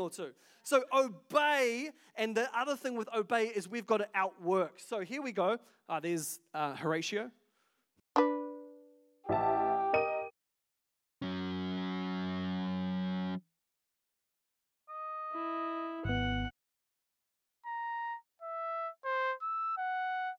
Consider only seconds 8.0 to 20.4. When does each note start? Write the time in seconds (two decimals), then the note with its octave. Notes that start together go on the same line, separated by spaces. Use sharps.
8.16 D4 B4
9.29 A1 G4 E5 A5
9.93 A#4 D#5 D#7
11.22 F#3 C#4
14.89 D#5
15.33 E4
16.05 G#1 B3 F#5
17.66 A#5
18.42 E5
19.05 C5
19.42 E6
19.78 F#5